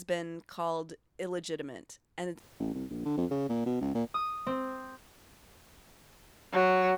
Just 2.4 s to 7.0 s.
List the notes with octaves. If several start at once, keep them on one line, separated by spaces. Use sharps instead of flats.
A1
C2
A#1
D3
F2
C#3
A#2
B2
C#2
A#2
D#6
C4
F#3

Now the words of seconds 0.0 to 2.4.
been called illegitimate. And